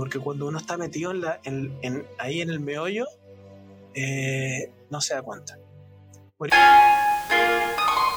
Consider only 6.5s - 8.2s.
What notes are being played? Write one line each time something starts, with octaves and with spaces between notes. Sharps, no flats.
C#4 F4 G#4 G#5
A#3 F4 G#4
D#6
C#6
C6